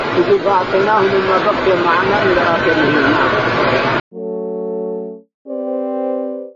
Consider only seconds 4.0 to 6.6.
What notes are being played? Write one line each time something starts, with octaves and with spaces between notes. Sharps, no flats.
F#3 A3 C#4 A4
C4 G4 B4 C5 D5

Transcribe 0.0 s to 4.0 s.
يقول فأعطيناه مما بقي معنا. قال رحمه